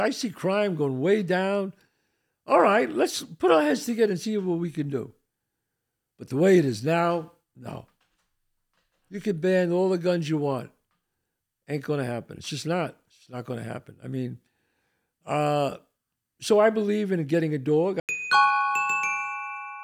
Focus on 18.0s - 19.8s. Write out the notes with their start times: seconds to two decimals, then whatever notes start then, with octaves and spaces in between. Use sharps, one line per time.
18.09 D#7
18.31 G#5 C#6 F#6
18.75 E7
18.89 E7
19.03 D7